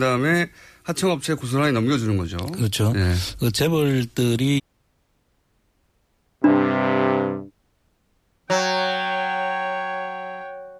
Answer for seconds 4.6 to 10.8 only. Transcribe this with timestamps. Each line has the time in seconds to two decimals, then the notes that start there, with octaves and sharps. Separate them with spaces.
6.44 G2 C3 D4
8.50 F#3 C#5 G5